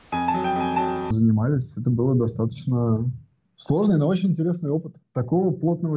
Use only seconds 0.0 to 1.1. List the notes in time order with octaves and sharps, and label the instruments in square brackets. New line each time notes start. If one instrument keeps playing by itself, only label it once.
[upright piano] F2 G#5
A5
F#3
G5
F2 G#5
F#3 A5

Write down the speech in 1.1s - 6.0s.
занимались. Это было достаточно сложный, но очень интересный опыт. Такого плотного